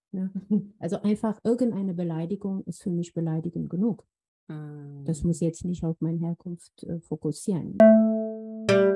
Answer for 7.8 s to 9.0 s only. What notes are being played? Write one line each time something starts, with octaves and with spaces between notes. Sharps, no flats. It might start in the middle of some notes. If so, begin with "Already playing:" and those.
Already playing: A3
G3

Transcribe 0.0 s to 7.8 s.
Ne? Also einfach irgendeine Beleidigung ist für mich beleidigend genug. Das muss jetzt nicht auf meine Herkunft äh, fokussieren.